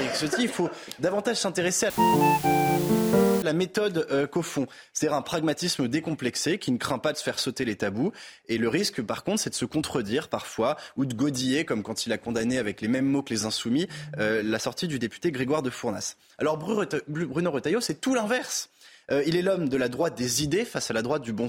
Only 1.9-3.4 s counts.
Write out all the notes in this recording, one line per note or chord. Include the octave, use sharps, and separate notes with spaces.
F3 A3 A#5
D3 F3
A5
D3 F3 G5
D3 F3
F3 A3
G3 A#3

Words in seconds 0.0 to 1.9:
Eric Ciotti, il faut davantage s'intéresser à